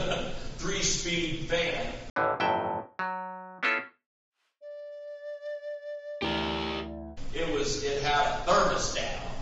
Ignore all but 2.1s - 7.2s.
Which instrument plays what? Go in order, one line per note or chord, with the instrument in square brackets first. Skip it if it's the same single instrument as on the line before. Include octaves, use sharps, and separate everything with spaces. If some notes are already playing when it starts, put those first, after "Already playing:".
[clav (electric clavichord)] A1 D#2 D3 E3
G1 F2 A2 F#3 E5 G5
F#3
B3 C#4 E4 F4 A4
[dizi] D5
[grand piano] D2 E3 [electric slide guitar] G4 A#4